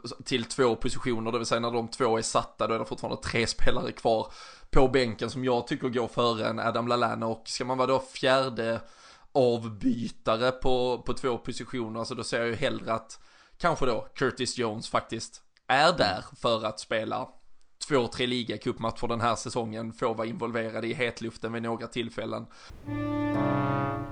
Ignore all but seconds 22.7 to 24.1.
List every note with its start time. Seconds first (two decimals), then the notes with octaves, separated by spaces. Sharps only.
22.87 A2 D4
23.34 C2 C#3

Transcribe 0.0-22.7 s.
till två positioner, det vill säga när de två är satta då är det fortfarande tre spelare kvar på bänken som jag tycker går före en Adam Lallana. Och ska man vara då fjärde avbytare på, på två positioner, alltså då ser jag ju hellre att kanske då Curtis Jones faktiskt är där för att spela två, tre ligacupmatcher den här säsongen, får vara involverade i hetluften vid några tillfällen.